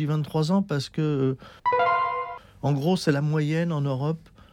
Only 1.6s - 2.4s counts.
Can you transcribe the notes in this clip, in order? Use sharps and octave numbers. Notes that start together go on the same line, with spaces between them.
B5
B4
F5
C6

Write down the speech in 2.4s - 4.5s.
en gros, c'est la moyenne en Europe